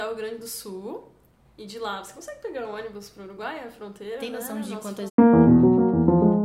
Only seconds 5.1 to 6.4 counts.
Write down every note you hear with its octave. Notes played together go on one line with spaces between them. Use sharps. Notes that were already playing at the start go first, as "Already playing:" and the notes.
A#3
E2
B2
F#3
A#3
E2
F3
G#3